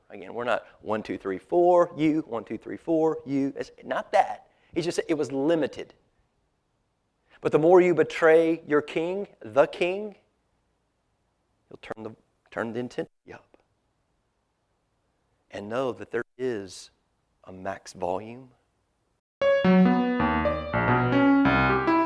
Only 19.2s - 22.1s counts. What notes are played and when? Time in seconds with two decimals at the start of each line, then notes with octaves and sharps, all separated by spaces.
19.42 C#5
19.64 F#3
19.85 B3
20.20 D#2
20.45 D5
20.73 A#1
20.88 B2
21.12 C#4
21.45 C2
21.70 G4
21.87 E4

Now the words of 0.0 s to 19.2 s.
Again, we're not one, two, three, four, you, one, two, three, four, you. It's not that. It's just it was limited. But the more you betray your king, the king, he'll turn the, turn the intensity up. And know that there is a max volume.